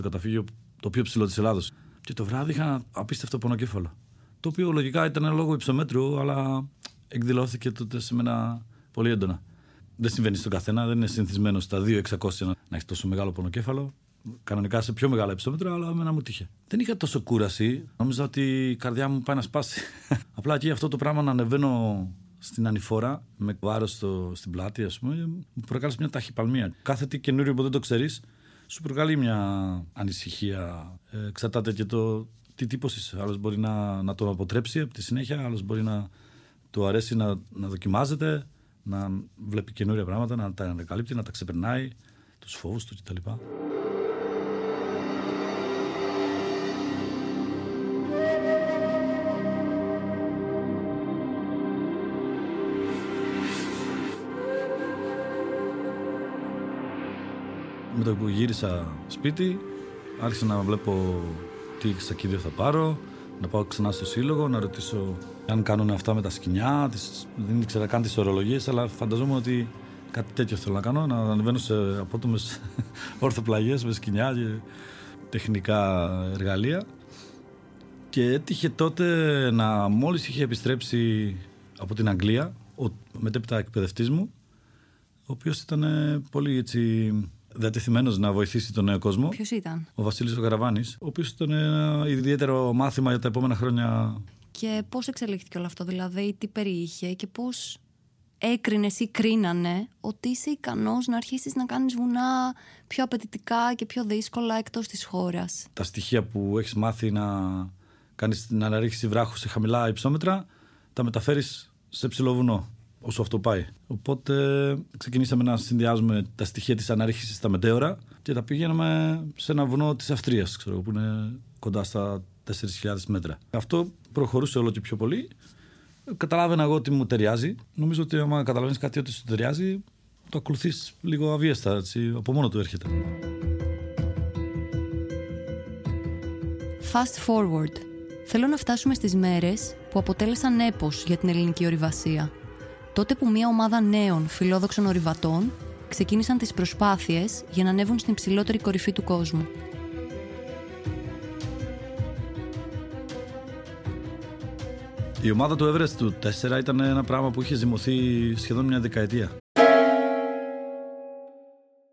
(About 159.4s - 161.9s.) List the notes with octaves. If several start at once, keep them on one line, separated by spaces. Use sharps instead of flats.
A3 C4 C#4 A#4 E5 F5